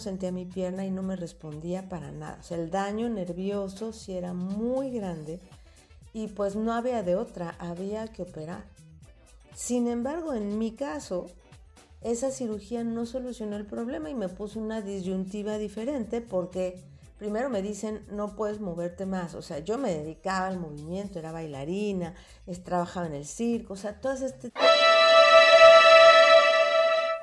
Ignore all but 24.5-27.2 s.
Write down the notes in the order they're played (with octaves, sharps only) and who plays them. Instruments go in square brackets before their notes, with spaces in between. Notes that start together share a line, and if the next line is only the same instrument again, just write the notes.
[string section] D5 E5 E6 B6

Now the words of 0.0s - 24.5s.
sentía mi pierna y no me respondía para nada. O sea, el daño nervioso sí era muy grande y pues no había de otra, había que operar. Sin embargo, en mi caso, esa cirugía no solucionó el problema y me puso una disyuntiva diferente porque primero me dicen no puedes moverte más, o sea, yo me dedicaba al movimiento, era bailarina, trabajaba en el circo, o sea, todo este